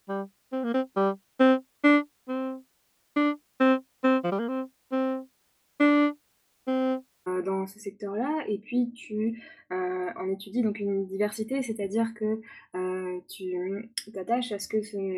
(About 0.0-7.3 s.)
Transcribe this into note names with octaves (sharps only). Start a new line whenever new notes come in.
G3
C4
A#3
C4
G3
C4
D4
C4
D4
C4
C4
F3
G3
A#3
C4
C4
D4
C4